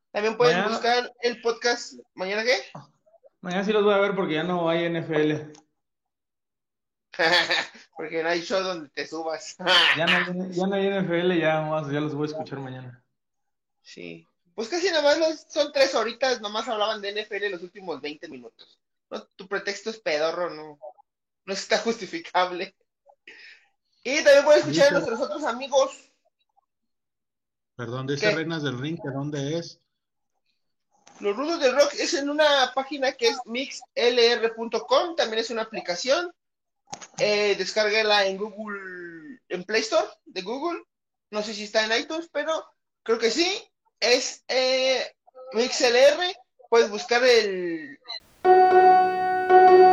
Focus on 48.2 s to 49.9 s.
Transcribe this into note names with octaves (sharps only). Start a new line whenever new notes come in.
F#4
F#4
F#4
F#4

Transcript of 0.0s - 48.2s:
También pueden Mañana- buscar el podcast. ¿Mañana qué? Mañana sí los voy a ver porque ya no hay NFL. Porque no hay show donde te subas. Ya no, hay- ya no hay NFL, ya, vamos, ya los voy a escuchar mañana. sí. Pues casi nada más los- son tres horitas, nomás hablaban de NFL los últimos 20 minutos. No, tu pretexto es pedorro, no, no está justificable. Y también pueden escuchar a nuestros otros amigos. Perdón, dice ¿Qué? Reinas del Ring, ¿que dónde es? Los Rudos del Rock es en una página que es mixlr.com, también es una aplicación. Eh, descárguela en Google, en Play Store de Google. No sé si está en iTunes, pero creo que sí. Es eh, MixLR. Puedes buscar el,